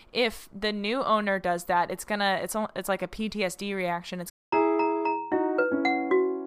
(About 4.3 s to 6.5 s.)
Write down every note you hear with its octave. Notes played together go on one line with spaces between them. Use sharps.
E4 G#4 A#5
A#5
A#5
D#4 E4 F#4
B4
C#4 E4
F#5
F#4